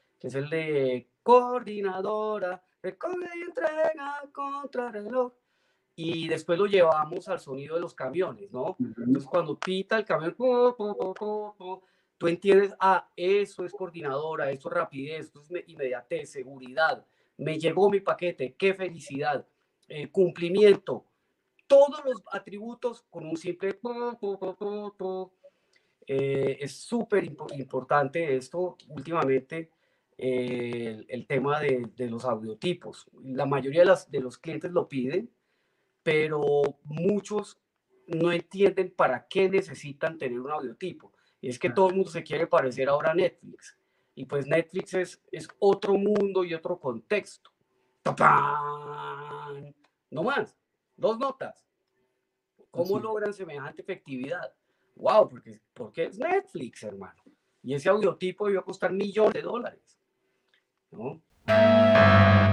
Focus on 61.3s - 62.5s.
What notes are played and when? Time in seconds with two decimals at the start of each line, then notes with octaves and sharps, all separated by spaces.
61.49 G#2 A#3 E5
61.95 G1 G2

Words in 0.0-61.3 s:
que es el de coordinadora, recoge y entrega contra reloj. Y después lo llevamos al sonido de los camiones, ¿no? Entonces cuando pita el camión, tú entiendes, ah, eso es coordinadora, eso es rapidez, esto es inmediatez, seguridad, me llegó mi paquete, qué felicidad. Eh, cumplimiento, todos los atributos con un simple... Eh, es súper importante esto últimamente, eh, el, tema de, los audiotipos. La mayoría de, las, de los clientes lo piden, pero muchos no entienden para qué necesitan tener un audiotipo. Y es que todo el mundo se quiere parecer ahora a Netflix. Y pues Netflix es, es otro mundo y otro contexto. No más, dos notas. ¿Cómo logran semejante efectividad? Wow, porque, porque es Netflix, hermano. Y ese audiotipo iba a costar millones de dólares. ¿no?